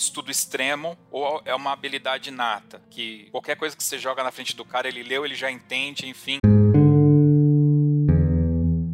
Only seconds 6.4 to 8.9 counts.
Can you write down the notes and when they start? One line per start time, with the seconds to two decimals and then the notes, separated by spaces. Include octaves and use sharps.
6.44 G#2
6.74 D3
8.09 E2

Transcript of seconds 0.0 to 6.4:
estudo extremo ou é uma habilidade nata, que qualquer coisa que você joga na frente do cara, ele leu, ele já entende, enfim.